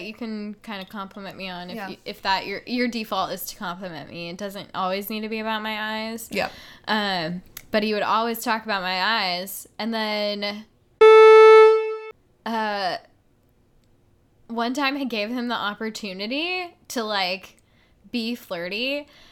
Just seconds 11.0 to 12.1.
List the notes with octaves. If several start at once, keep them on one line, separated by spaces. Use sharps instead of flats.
A4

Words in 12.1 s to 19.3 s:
uh, one time I gave him the opportunity to like be flirty.